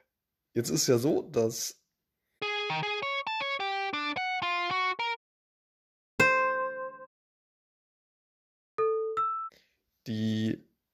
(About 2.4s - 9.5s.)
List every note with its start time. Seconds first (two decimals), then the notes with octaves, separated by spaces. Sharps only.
2.42 G#4
2.70 D#3
2.83 G#4
3.02 C#5
3.27 A5
3.40 C#5
3.60 G4
3.93 D4
4.17 F#5
4.43 F4
4.71 F#4
4.99 A#4
6.20 C5
8.78 A4
9.17 E6